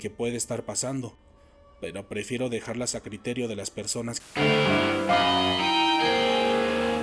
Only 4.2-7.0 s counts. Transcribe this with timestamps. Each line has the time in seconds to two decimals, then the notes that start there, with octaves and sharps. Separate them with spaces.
4.37 D3 A3 B3 G4 A#4 C5
4.66 G2 E4
5.09 F#2 D#5 F5 B5 D6
5.60 D#4 E4 G5
6.00 D#2 G#4 A#4 C5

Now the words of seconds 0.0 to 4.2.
que puede estar pasando, pero prefiero dejarlas a criterio de las personas